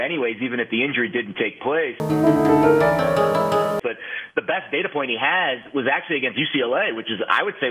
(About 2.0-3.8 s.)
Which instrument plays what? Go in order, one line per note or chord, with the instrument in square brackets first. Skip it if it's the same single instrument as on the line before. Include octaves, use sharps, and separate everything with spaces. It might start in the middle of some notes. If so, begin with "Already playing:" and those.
Already playing: [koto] D#3 [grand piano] A3
[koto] F#3 [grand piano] D#4
[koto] D3 [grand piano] E4
[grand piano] D#4
[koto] D3 [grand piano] A4
[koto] A3 [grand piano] A#4
[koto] E3 [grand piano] D5
[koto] C4 [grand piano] C#5
[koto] G#3
E4
G#3